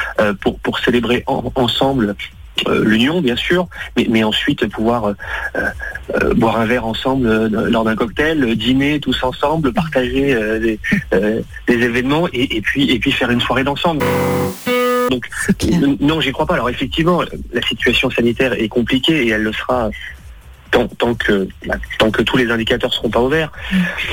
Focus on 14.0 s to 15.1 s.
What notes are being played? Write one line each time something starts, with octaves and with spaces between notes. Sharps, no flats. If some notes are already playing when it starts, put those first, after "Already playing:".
Already playing: F#2 C#3 F#3 B3
B3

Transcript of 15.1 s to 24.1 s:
Donc Non, j'y crois pas. Alors effectivement, la situation sanitaire est compliquée et elle le sera tant, tant que bah, tant que tous les indicateurs seront pas ouverts.